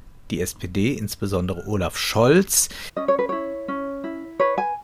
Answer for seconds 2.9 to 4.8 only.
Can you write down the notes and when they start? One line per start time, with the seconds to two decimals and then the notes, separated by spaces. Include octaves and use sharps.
2.96 C#4 D#5
3.08 C#5
3.19 B4
3.29 E4 C#5
3.68 C#4
4.04 E4
4.40 B4 C#5
4.58 G#5